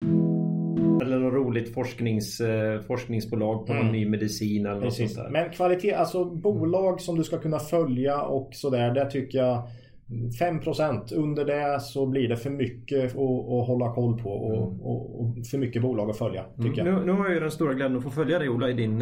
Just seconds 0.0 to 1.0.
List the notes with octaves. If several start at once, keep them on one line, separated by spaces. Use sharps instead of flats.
E3 G#3 B3 E4
E3 G#3 B3 E4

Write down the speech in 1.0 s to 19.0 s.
eller något roligt forsknings, eh, forskningsbolag på mm. någon ny medicin eller något sånt där. Men kvalitet, alltså bolag som du ska kunna följa och sådär, det tycker jag 5% under det så blir det för mycket att, att hålla koll på och, mm. och, och, för mycket bolag att följa. Tycker mm. nu, nu, har jag ju den stora glädjen att få följa dig Ola i din,